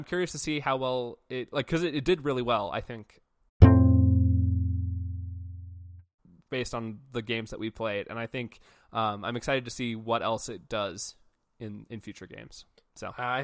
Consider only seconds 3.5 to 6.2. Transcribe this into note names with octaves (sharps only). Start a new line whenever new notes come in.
F2 A2 C4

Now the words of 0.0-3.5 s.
curious to see how well it like because it, it did really well i think